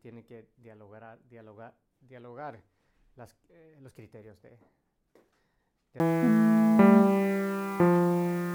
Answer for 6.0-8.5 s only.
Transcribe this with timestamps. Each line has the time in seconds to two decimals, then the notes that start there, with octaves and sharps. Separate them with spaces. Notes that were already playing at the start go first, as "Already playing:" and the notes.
Already playing: E3
6.22 B3
6.28 A3
6.79 G3
7.80 F3